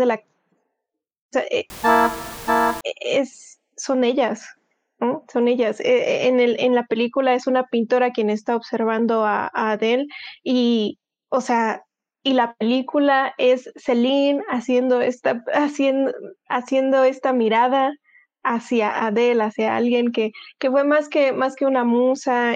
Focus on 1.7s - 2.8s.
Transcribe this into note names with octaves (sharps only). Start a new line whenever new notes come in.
A#3 E4 A5
A#3 E4 A5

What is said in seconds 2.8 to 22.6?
e, es, son ellas. Son ellas. E, en, el, en la película es una pintora quien está observando a, a Adele y, o sea, y la película es Celine haciendo esta, haciendo, haciendo esta mirada hacia Adele, hacia alguien que, que fue más que, más que una musa